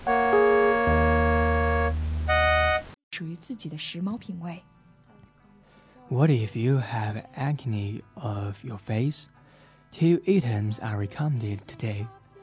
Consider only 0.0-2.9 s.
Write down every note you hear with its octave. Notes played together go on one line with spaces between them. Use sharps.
A#3 C#5 F#5
G#4
D#2
D#5 F#5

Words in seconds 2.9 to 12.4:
属于自己的时髦品味。What if you have acne of your face? Two items are recommended today.